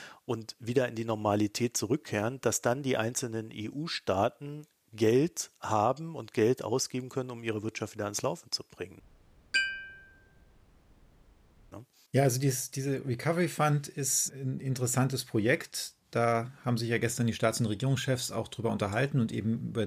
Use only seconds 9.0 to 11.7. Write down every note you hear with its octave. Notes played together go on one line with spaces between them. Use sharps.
G6 D7 D#7 F#7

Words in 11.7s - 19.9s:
Ne? Ja, also dieses, diese Recovery Fund ist ein interessantes Projekt. Da haben sich ja gestern die Staats- und Regierungschefs auch drüber unterhalten und eben über